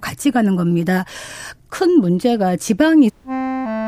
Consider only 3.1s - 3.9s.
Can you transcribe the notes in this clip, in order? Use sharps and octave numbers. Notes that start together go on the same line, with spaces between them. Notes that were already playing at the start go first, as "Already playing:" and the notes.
C4
A3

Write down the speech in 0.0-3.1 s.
같이 가는 겁니다. 큰 문제가 지방이